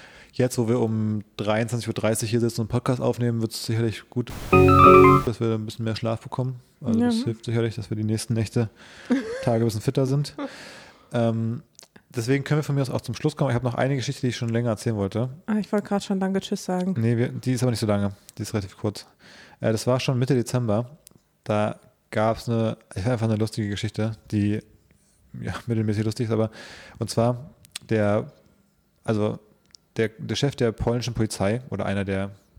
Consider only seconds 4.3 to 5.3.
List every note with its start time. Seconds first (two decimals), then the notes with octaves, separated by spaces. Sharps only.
4.53 F#2 C#3 F#3 D#6
4.68 E6
4.79 D6
4.84 F#2 C#3 F#3 D#6
4.94 D6
5.04 C6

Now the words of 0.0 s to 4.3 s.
Jetzt, wo wir um 23.30 Uhr hier sitzen und Podcast aufnehmen, wird es sicherlich gut,